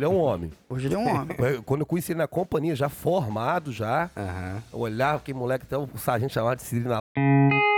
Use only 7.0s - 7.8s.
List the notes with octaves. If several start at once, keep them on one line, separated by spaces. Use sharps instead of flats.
C#3
G#4